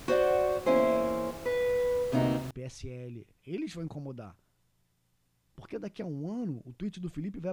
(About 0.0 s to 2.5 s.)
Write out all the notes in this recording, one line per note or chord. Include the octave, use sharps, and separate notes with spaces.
F#4 C5 D5 F#5
E2 A#3 C#4 E4 C5 G#5
B4
D2 C3 A#3 D4 D#4 F#4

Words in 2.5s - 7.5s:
PSL. Eles vão incomodar. Porque daqui a um ano o tweet do Felipe vai